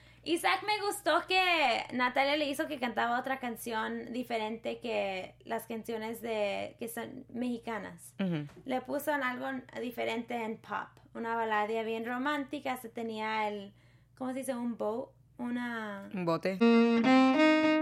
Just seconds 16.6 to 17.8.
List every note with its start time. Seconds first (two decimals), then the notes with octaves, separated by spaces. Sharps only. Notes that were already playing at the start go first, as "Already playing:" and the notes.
Already playing: A#3
17.04 C4
17.37 D#4